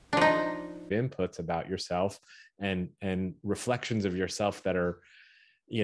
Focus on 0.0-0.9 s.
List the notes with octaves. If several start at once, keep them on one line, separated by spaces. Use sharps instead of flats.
F3 D4 D#4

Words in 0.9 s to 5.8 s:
inputs about yourself and and reflections of yourself that are you